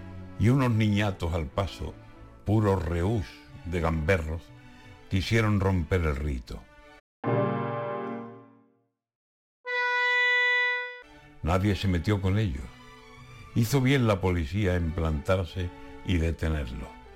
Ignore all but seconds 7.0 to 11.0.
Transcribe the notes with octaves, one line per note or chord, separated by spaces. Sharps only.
A#2 C#3 G3
B4